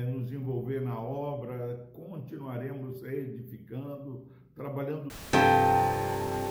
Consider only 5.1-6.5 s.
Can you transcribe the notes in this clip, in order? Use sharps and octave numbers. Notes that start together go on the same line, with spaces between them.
G2 C3 F3 A4 G5